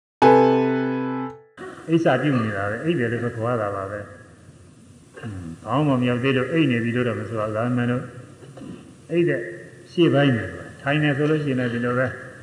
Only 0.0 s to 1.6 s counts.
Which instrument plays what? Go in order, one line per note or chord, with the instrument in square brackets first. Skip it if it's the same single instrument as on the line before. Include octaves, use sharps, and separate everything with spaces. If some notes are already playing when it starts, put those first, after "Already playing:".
[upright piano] C3 B4 G#5 [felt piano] A4